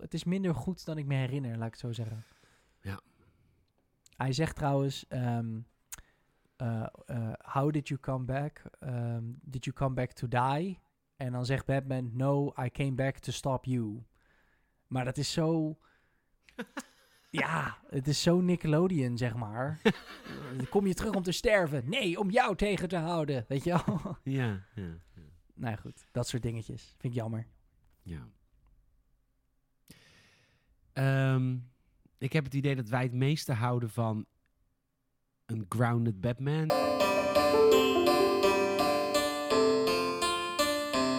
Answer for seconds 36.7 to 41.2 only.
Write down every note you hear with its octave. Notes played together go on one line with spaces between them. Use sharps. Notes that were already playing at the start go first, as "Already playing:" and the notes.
Already playing: D3 C5 F5
D5
G3 D5
D5
D3 D5
A4
C4 G4
F4
D3
G4
G3 G4
D3 F5
D4 D5
C3 A4
F3
F4
D4
C3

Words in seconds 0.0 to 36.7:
Het is minder goed dan ik me herinner, laat ik het zo zeggen. Ja. Hij zegt trouwens... ehm, eh, eh, how did you come back? Ehm, did you come back to die? En dan zegt Batman, no, I came back to stop you. Maar dat is zo... ja, het is zo Nickelodeon, zeg maar. Kom je terug om te sterven? Nee, om jou tegen te houden. Weet je wel? Ja, ja, ja. nou ja, goed. Dat soort dingetjes. Vind ik jammer. ja. Ehm, ik heb het idee dat wij het meeste houden van een grounded Batman.